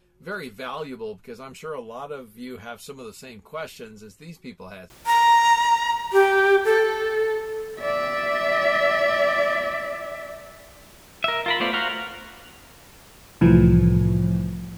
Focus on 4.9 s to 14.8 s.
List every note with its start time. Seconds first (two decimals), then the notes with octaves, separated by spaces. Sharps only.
5.06 A#5
6.13 G4
6.65 A4
7.80 D5 E5
11.24 A#4 E5
11.46 F4 A#4 B5
11.60 A3 B3 F4 C5 D5
11.73 F#4 C5 F5 A#5 F6
13.41 C2 A2 E3 F3 A3